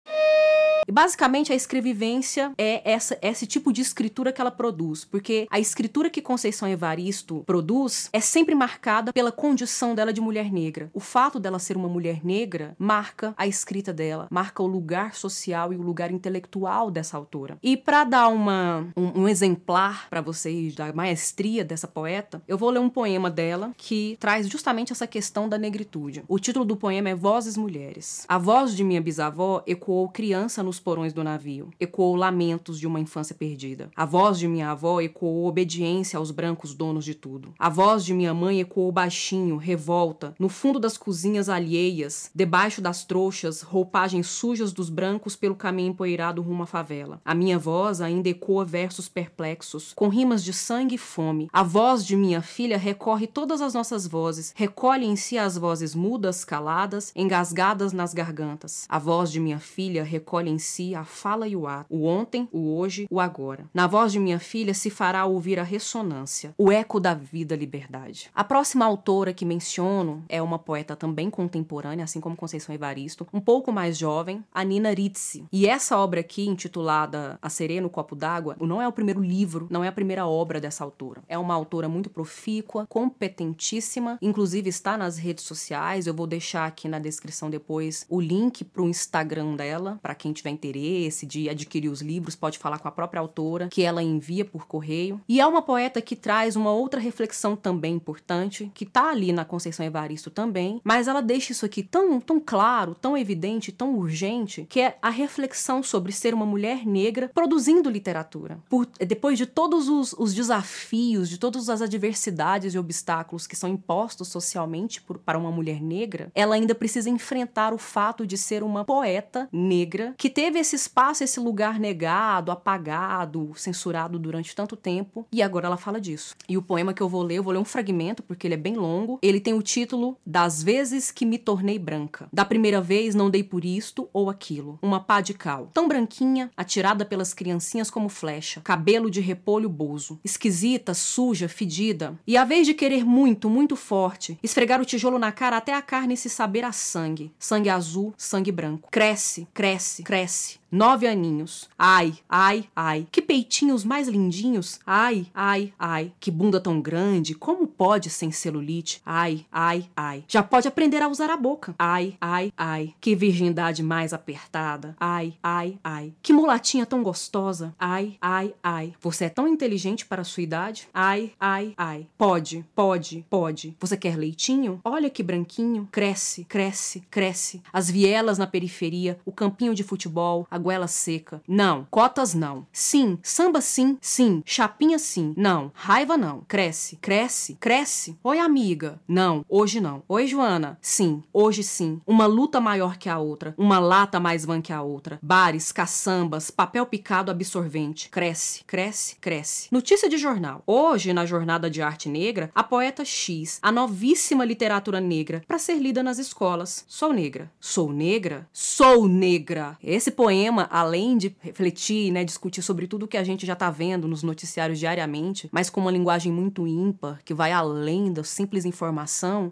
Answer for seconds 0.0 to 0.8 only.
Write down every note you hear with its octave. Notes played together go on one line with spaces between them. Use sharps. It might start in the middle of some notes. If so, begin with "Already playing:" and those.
D#5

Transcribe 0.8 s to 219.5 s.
E basicamente a escrevivência é essa, esse tipo de escritura que ela produz, porque a escritura que Conceição Evaristo produz é sempre marcada pela condição dela de mulher negra. O fato dela ser uma mulher negra marca a escrita dela, marca o lugar social e o lugar intelectual dessa autora. E para dar uma, um, um exemplar para vocês da maestria dessa poeta, eu vou ler um poema dela que traz justamente essa questão da negritude. O título do poema é Vozes Mulheres. A voz de minha bisavó ecoou criança nos porões do navio, ecoou lamentos de uma infância perdida. A voz de minha avó ecoou obediência aos brancos donos de tudo. A voz de minha mãe ecoou baixinho, revolta, no fundo das cozinhas alheias, debaixo das trouxas, roupagens sujas dos brancos pelo caminho empoeirado rumo à favela. A minha voz ainda ecoa versos perplexos, com rimas de sangue e fome. A voz de minha filha recorre todas as nossas vozes, recolhe em si as vozes mudas, caladas, engasgadas nas gargantas. A voz de minha filha recolhe em si a fala e o ar, o ontem, o hoje, o agora. Na voz de minha filha se fará ouvir a ressonância, o eco da vida liberdade. A próxima autora que menciono é uma poeta também contemporânea, assim como Conceição Evaristo, um pouco mais jovem, a Nina Ritzi. E essa obra aqui, intitulada A Sereia no Copo d'Água, não é o primeiro livro, não é a primeira obra dessa autora. É uma autora muito profícua, competentíssima, inclusive está nas redes sociais. Eu vou deixar aqui na descrição depois o link para o Instagram dela, para quem tiver interesse de adquirir os livros, pode falar com a própria autora, que ela envia por correio. E é uma poeta que traz uma outra reflexão também importante, que tá ali na Conceição Evaristo também, mas ela deixa isso aqui tão, tão claro, tão evidente, tão urgente, que é a reflexão sobre ser uma mulher negra produzindo literatura. Por, depois de todos os, os desafios, de todas as adversidades e obstáculos que são impostos socialmente por, para uma mulher negra, ela ainda precisa enfrentar o fato de ser uma poeta negra que teve esse espaço, esse lugar negado, apagado, censurado durante tanto tempo, e agora ela fala disso. E o poema que eu vou ler, eu vou ler um fragmento porque ele é bem longo. Ele tem o título Das vezes que me tornei branca. Da primeira vez não dei por isto ou aquilo. Uma pá de cal. Tão branquinha, atirada pelas criancinhas como flecha. Cabelo de repolho bozo. Esquisita, suja, fedida. E a vez de querer muito, muito forte, esfregar o tijolo na cara até a carne se saber a sangue. Sangue azul, sangue branco. Cresce, cresce, cresce nove aninhos. Ai, ai, ai, que peitinhos mais lindinhos. Ai, ai, ai, que bunda tão grande, como pode sem celulite? Ai, ai, ai. Já pode aprender a usar a boca. Ai, ai, ai, que virgindade mais apertada. Ai, ai, ai, que mulatinha tão gostosa. Ai, ai, ai. Você é tão inteligente para a sua idade? Ai, ai, ai. Pode, pode, pode. Você quer leitinho? Olha que branquinho. Cresce, cresce, cresce. As vielas na periferia, o campinho de futebol, a goela seca. Não, cotas não. Sim, samba sim, sim. Chapinha sim. Não, raiva não. Cresce, cresce, cresce. Oi, amiga. Não, hoje não. Oi, Joana. Sim, hoje sim. Uma luta maior que a outra. Uma lata mais van que a outra. Bares, caçambas, papel picado absorvente. Cresce, cresce, cresce. Notícia de jornal. Hoje, na Jornada de Arte Negra, a poeta X, a novíssima literatura negra, para ser lida nas escolas. Sou negra. Sou negra? Sou negra. Esse poema, além de refletir, né, discutir sobre tudo que a gente já tá vendo nos noticiários diariamente, mas com uma linguagem muito ímpar, que vai além da simples informação,